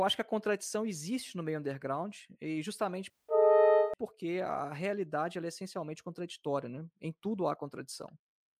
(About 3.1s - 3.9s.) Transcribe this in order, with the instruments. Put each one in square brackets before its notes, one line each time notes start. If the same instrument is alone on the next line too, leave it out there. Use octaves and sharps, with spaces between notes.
[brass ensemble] G#4 A4 D#5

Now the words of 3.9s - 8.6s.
porque a realidade é essencialmente contraditória, né? Em tudo há contradição.